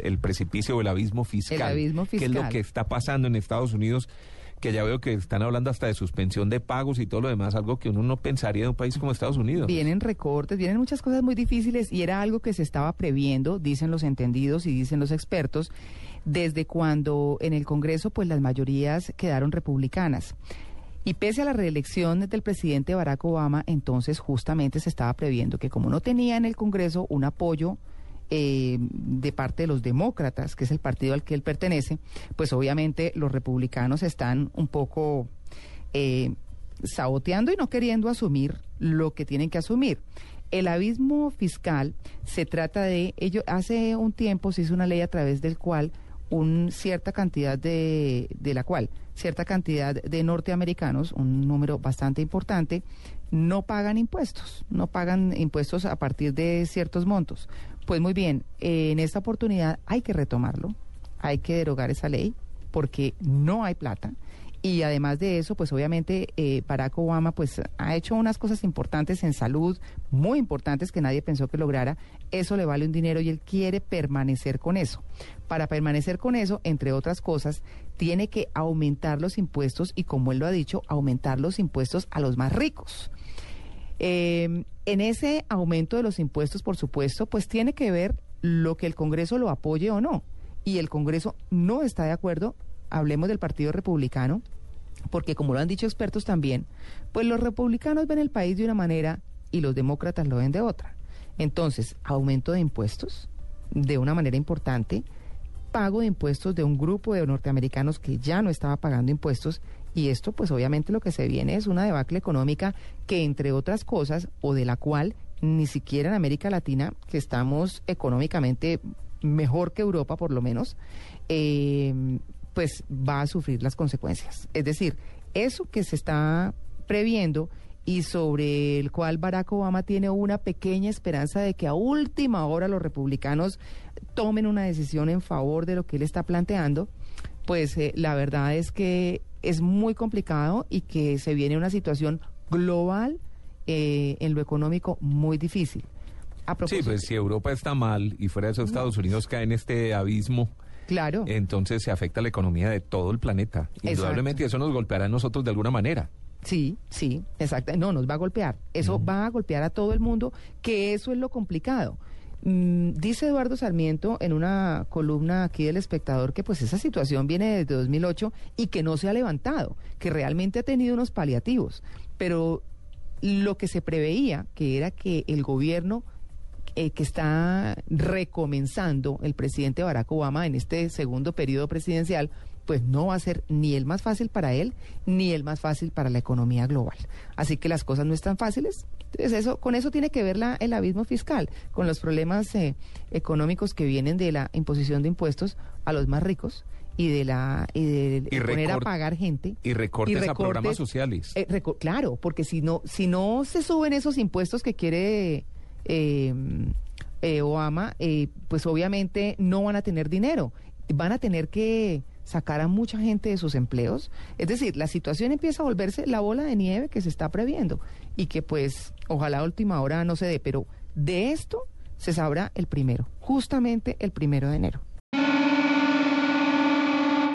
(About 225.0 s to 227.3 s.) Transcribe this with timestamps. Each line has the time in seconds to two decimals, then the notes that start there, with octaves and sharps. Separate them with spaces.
225.14 C#4 D4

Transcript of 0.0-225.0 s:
el precipicio o el abismo fiscal. El abismo ¿Qué es lo fiscal. que está pasando en Estados Unidos? Que ya veo que están hablando hasta de suspensión de pagos y todo lo demás, algo que uno no pensaría de un país como Estados Unidos. Vienen recortes, vienen muchas cosas muy difíciles y era algo que se estaba previendo, dicen los entendidos y dicen los expertos, desde cuando en el Congreso pues las mayorías quedaron republicanas. Y pese a la reelección del presidente Barack Obama, entonces justamente se estaba previendo que como no tenía en el Congreso un apoyo eh, de parte de los demócratas, que es el partido al que él pertenece, pues obviamente los republicanos están un poco eh, saboteando y no queriendo asumir lo que tienen que asumir. El abismo fiscal se trata de ello. Hace un tiempo se hizo una ley a través del cual un cierta cantidad de, de la cual cierta cantidad de norteamericanos, un número bastante importante, no pagan impuestos, no pagan impuestos a partir de ciertos montos. Pues muy bien, eh, en esta oportunidad hay que retomarlo, hay que derogar esa ley porque no hay plata. Y además de eso, pues obviamente eh, Barack Obama pues ha hecho unas cosas importantes en salud, muy importantes que nadie pensó que lograra. Eso le vale un dinero y él quiere permanecer con eso. Para permanecer con eso, entre otras cosas, tiene que aumentar los impuestos y como él lo ha dicho, aumentar los impuestos a los más ricos. Eh, en ese aumento de los impuestos, por supuesto, pues tiene que ver lo que el Congreso lo apoye o no. Y el Congreso no está de acuerdo, hablemos del Partido Republicano, porque como lo han dicho expertos también, pues los republicanos ven el país de una manera y los demócratas lo ven de otra. Entonces, aumento de impuestos de una manera importante, pago de impuestos de un grupo de norteamericanos que ya no estaba pagando impuestos y esto pues obviamente lo que se viene es una debacle económica que entre otras cosas o de la cual ni siquiera en América Latina, que estamos económicamente mejor que Europa por lo menos, eh, pues va a sufrir las consecuencias. Es decir, eso que se está previendo y sobre el cual Barack Obama tiene una pequeña esperanza de que a última hora los republicanos tomen una decisión en favor de lo que él está planteando, pues eh, la verdad es que es muy complicado y que se viene una situación global eh, en lo económico muy difícil. sí, pues si Europa está mal y fuera de eso Estados Unidos cae en este abismo, claro. entonces se afecta la economía de todo el planeta. Indudablemente eso nos golpeará a nosotros de alguna manera. Sí, sí, exacto. No, nos va a golpear. Eso va a golpear a todo el mundo, que eso es lo complicado. Mm, dice Eduardo Sarmiento en una columna aquí del espectador que pues esa situación viene desde 2008 y que no se ha levantado, que realmente ha tenido unos paliativos, pero lo que se preveía, que era que el gobierno eh, que está recomenzando el presidente Barack Obama en este segundo periodo presidencial, pues no va a ser ni el más fácil para él, ni el más fácil para la economía global. Así que las cosas no están fáciles. Entonces eso, con eso tiene que ver la, el abismo fiscal, con los problemas eh, económicos que vienen de la imposición de impuestos a los más ricos y de la y de, poner a pagar gente y recortes, a programas sociales eh, claro porque si no si no se suben esos impuestos que quiere eh, eh, Obama pues obviamente no van a tener dinero van a tener que sacar a mucha gente de sus empleos. Es decir, la situación empieza a volverse la bola de nieve que se está previendo y que pues ojalá a última hora no se dé, pero de esto se sabrá el primero, justamente el primero de enero,